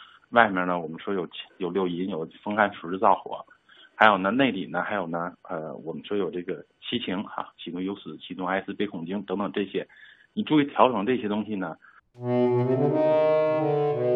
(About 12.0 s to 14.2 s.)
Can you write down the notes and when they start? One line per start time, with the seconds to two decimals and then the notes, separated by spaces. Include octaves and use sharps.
12.17 B2
12.49 B2
12.61 C3
12.73 D3
12.86 D#3
13.49 C3
13.55 D3
13.90 B2